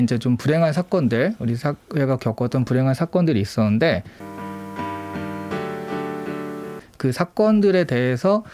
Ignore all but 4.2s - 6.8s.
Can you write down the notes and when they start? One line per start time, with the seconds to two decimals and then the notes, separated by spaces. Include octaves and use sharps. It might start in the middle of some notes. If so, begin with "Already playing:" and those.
Already playing: G2 D#3 G3
4.38 G2 D#3 G3
4.76 G2 D#3 G3
5.13 G2 D#3 G3
5.51 D3 F#3 A3 D4 G4
5.88 D3 F#3 A3 D4 G4
6.26 D3 F#3 A3 D4 G4
6.63 D3 F#3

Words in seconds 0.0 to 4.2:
이제 좀 불행한 사건들, 우리 사회가 겪었던 불행한 사건들이 있었는데